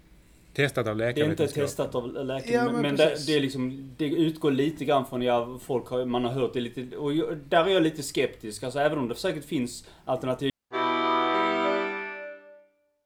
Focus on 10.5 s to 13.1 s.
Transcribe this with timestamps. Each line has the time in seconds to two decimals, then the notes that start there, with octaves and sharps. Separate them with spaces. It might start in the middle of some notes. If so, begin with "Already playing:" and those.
10.72 B2 E4 G4
11.03 B3
11.33 G3
11.64 D4